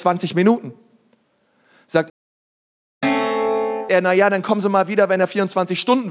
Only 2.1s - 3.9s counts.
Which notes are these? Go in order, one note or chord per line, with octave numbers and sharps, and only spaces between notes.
A3 C4 C#4